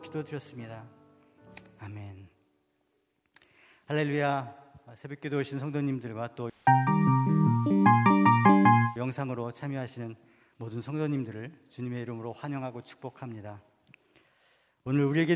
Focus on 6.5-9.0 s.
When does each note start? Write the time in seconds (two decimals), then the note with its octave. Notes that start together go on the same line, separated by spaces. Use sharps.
6.67 C3 G5 A#5
6.87 D#3 G3 A#5 D6
7.07 C3
7.26 D#3 G3
7.47 A#2
7.66 G3 D4
7.86 A#2 G#5 C6
8.06 G3 D4 A#5 D6
8.25 A#2 A#5 D6
8.45 G3 D4 G#5 C6
8.65 A#2 G#5 C6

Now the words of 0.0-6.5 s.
기도드렸습니다. 아멘. 할렐루야. 새벽 기도 오신 성도님들과 또